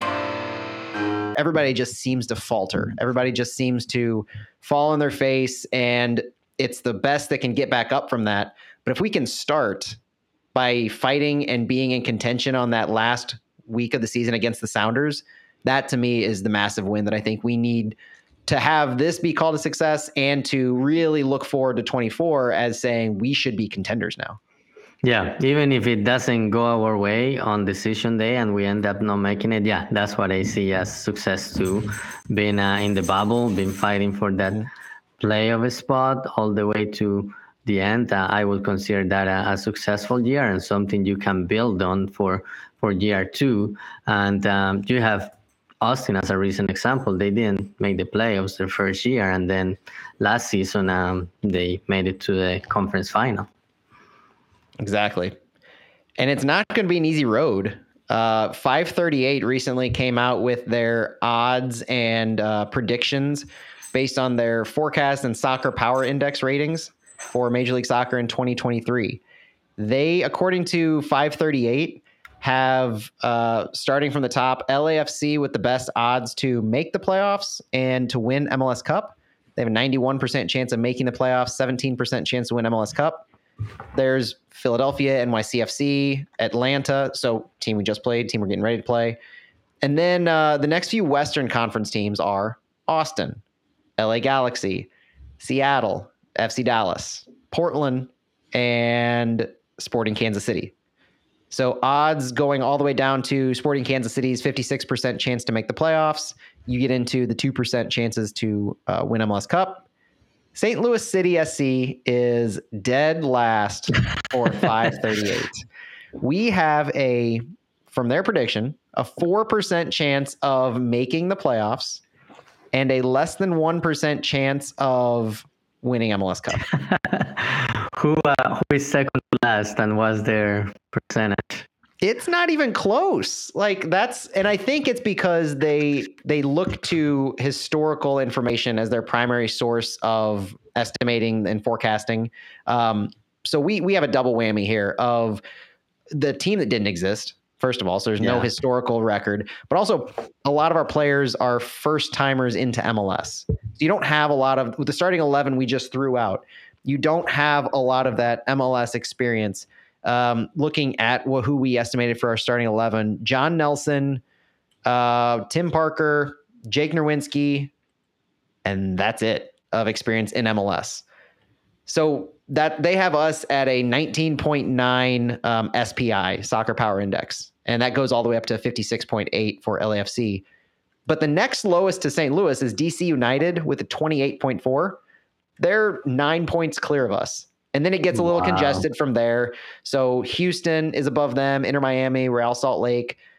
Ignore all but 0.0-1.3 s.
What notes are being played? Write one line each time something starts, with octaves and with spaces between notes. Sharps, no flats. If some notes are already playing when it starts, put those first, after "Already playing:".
G2 A#2 A#3 E4 F4 C5 D5
G#2 G6